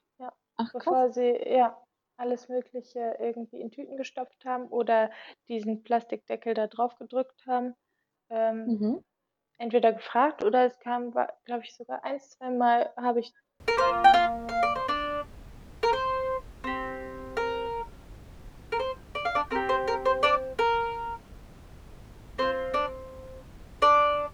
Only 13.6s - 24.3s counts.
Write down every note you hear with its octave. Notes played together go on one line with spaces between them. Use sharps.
A#4
A#3 F4 C5
G5
F4 F5
F5
D5
C5
D4 D5
A#4
C5
C4 G4
A#4
A#4
C5
D5
F5
D4 D5
C4 G4 A#4
C5
A#4
C5
D4 D5
A#4
C4 F4 C5
D4 D5
D4 D5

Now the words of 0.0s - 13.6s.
Ja, ach, krass. bevor sie ja alles Mögliche irgendwie in Tüten gestopft haben oder diesen Plastikdeckel da drauf gedrückt haben. Ähm, Mhm. entweder gefragt oder es kam, glaube ich, sogar ein, zwei Mal habe ich